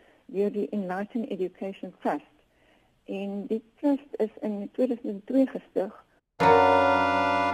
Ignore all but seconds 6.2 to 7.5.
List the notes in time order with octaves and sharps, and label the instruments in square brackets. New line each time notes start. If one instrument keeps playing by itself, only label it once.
[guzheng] F#2 F#3 [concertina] D4 B4 F5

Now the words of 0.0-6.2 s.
deur die Enlightened Education Trust. En die trust is in 2002 gestig